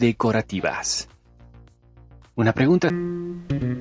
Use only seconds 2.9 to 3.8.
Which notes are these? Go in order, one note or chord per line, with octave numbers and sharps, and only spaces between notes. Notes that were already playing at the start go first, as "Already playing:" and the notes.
Already playing: F3
C#3
B2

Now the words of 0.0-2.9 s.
decorativas. Una pregunta